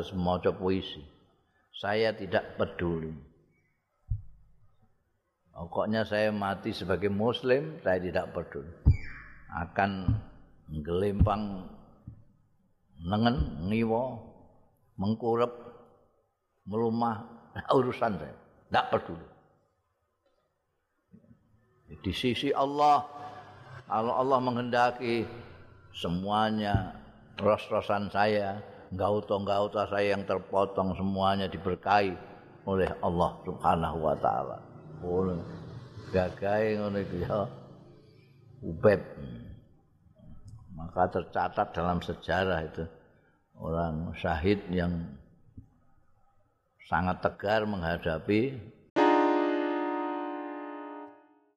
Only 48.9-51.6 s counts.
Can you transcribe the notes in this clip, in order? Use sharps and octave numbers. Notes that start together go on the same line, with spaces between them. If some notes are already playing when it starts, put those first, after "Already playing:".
D4 D#4 F4 G#4 F#5 A#5